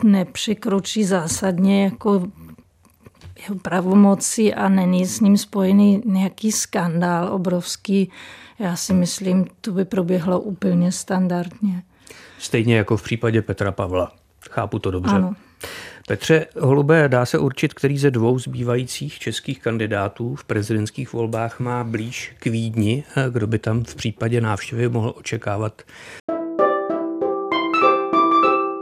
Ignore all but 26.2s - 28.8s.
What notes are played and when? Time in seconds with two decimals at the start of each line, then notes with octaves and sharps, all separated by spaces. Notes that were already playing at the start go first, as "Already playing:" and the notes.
26.29 E4 E5
26.59 G4 C5 D5
26.90 E4 E5
27.21 G4 C5
27.52 E4 C6
27.74 E6
27.81 G4 C5 D6
28.13 E4 D6
28.31 D6
28.43 G4 C5 E6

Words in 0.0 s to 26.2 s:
nepřekročí zásadně jako jeho pravomoci a není s ním spojený nějaký skandál obrovský. Já si myslím, to by proběhlo úplně standardně. Stejně jako v případě Petra Pavla. Chápu to dobře. Ano. Petře Holubé, dá se určit, který ze dvou zbývajících českých kandidátů v prezidentských volbách má blíž k Vídni, kdo by tam v případě návštěvy mohl očekávat